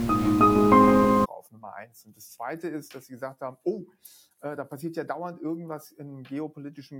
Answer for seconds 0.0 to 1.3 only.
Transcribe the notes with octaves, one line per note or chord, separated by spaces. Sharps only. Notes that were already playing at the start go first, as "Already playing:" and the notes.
Already playing: A#2
G#2 D#6
G#2
G#3 D#6
G#3
C4 C6
C4
C4